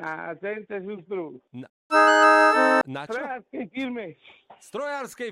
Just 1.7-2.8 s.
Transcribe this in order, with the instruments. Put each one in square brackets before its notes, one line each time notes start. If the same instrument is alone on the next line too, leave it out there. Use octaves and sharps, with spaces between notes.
[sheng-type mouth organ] D#4 G#4 E6
F#6
E6
C4 D#4 A4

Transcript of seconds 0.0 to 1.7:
na TNT sústruh. Na,